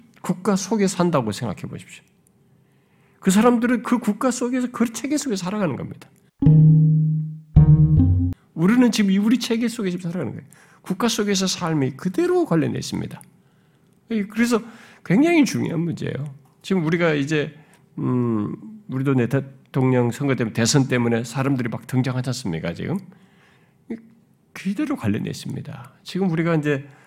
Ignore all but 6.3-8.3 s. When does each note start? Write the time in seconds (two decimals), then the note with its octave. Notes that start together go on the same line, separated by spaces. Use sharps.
6.42 D#3 C#4
7.56 D2 D3 D#3 F3
7.97 F#2 C4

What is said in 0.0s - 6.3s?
국가 속에 산다고 생각해 보십시오. 그 사람들은 그 국가 속에서 그 체계 속에 살아가는 겁니다.